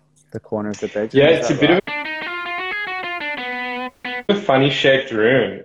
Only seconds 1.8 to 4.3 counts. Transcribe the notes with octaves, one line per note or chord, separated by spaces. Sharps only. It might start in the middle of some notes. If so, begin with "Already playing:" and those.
D4
D#4
D#4
F4
F4
F#4
G#4
F#4
F4
D4
B3
B3